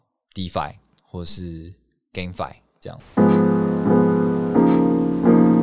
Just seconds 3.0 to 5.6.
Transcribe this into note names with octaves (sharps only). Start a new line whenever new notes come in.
G#2 F3 G#3 B3
G#2 F3 G#3 B3
D#2 C#3 F3 A#3 D#4
D#2 C#3 F3 A#3 D#4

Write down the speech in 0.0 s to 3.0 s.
DeFi 或是 GameFi 这样。